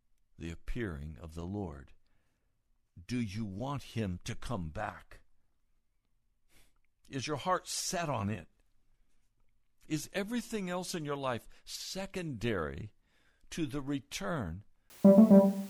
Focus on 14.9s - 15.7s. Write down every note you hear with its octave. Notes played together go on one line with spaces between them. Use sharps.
G3
A3
G3